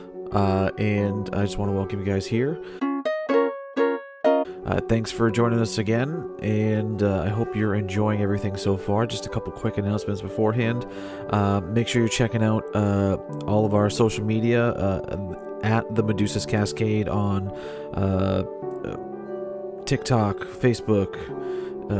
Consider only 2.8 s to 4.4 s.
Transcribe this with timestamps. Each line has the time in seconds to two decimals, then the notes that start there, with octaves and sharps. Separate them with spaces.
2.81 C#4 F4
3.05 D#5
3.29 C#4 F4 A#4 C#5
3.76 C#4 F4 A#4 C#5
4.24 C#4 F4 A#4 D#5